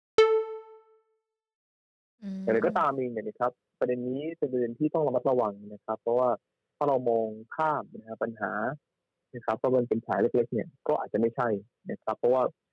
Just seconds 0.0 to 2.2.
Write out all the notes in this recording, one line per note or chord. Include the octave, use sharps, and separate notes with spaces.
A4